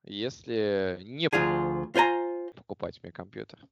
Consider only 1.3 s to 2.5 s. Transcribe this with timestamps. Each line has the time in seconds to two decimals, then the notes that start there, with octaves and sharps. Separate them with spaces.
1.33 D2 F3 F4 G#4 G#5
1.95 F4 C5 G#5 A#5